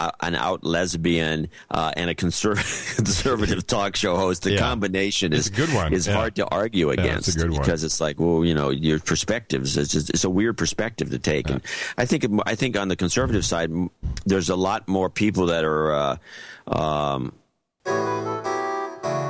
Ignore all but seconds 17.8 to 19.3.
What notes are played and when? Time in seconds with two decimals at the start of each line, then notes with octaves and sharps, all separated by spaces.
17.86 A2 E3 G3 B3 F#4 C#5
18.06 B4
18.25 A4
18.44 F#3 B3 E4 G4
19.03 C#3 E3 A3 D4 F#4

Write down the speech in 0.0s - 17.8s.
an out lesbian uh, and a conser- conservative talk show host. The Yeah. combination is It's a good one. Is Yeah. hard to argue it's against good one. because it's like, well, you know, your perspectives. It's just, it's a weird perspective to take, and I think I think on the conservative side, there's a lot more people that are. Uh, um,